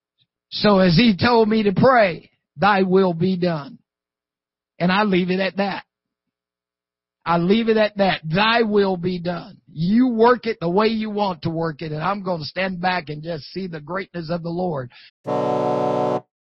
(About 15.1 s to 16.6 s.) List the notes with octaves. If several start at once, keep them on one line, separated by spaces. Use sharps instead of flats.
B2 D3 F#3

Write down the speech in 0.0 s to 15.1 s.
So as he told me to pray, thy will be done. And I leave it at that. I leave it at that. Thy will be done. You work it the way you want to work it, and I'm going to stand back and just see the greatness of the Lord,